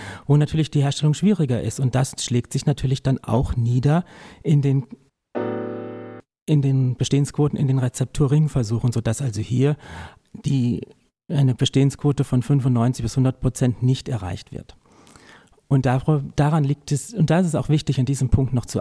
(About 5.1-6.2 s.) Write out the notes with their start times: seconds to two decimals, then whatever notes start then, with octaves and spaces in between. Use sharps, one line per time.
5.35 A2 F#3 B3 D4